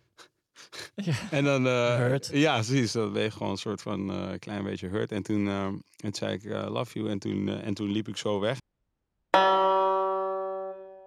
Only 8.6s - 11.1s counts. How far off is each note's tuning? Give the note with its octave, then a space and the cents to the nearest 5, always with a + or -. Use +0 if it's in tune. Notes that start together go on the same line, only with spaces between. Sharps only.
G3 -45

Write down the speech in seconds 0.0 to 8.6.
Ja. En dan, eh, Hurt. ja, precies. Dat ben je gewoon een soort van eh, klein beetje hurt. En toen, en toen zei ik, love you. En toen, en toen liep ik zo weg.